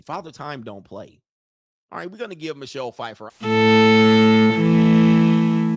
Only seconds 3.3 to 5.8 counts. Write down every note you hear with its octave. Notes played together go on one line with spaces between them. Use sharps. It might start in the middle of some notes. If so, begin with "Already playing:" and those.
A2 A4
E3 A3